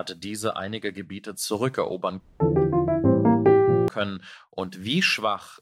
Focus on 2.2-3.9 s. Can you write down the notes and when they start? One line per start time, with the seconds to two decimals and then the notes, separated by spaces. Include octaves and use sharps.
2.40 E2 D3 F3 A4
2.56 G4
2.72 F4
2.88 E4
3.03 A2 E3 G3 C4
3.25 A#3
3.46 G4
3.67 A#2 F3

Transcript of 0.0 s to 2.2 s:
hatte diese einige Gebiete zurückerobern